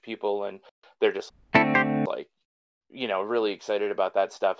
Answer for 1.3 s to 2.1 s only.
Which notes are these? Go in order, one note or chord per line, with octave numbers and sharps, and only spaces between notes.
D3 A3 C4 E4 A4
G4 C5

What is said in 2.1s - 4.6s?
like you know really excited about that stuff.